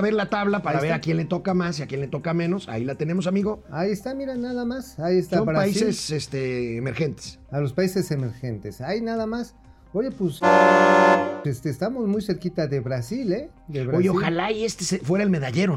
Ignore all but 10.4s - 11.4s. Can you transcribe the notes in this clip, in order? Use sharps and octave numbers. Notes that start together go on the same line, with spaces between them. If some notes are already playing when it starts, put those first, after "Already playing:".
G2 F#3 D4 F4